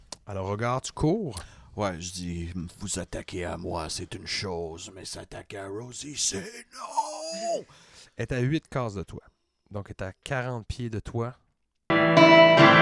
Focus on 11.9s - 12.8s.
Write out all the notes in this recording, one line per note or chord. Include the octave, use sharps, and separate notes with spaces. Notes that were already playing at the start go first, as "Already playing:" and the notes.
Already playing: A2 E3 G3
E4
A2 E3 G3 C4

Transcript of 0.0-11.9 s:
Alors regarde, tu cours. Ouais, je dis, vous attaquer à moi, c'est une chose, mais s'attaquer à Rosie, c'est non! Elle est à 8 cases de toi. Donc elle est à 40 pieds de toi.